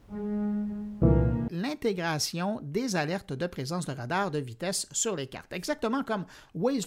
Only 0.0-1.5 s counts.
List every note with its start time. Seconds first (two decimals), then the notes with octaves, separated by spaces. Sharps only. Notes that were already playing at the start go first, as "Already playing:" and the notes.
0.10 G#3
1.02 C2 A#2 D3 E3 A#3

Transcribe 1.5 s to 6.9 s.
l'intégration des alertes de présence de radar de vitesse sur les cartes, exactement comme Waze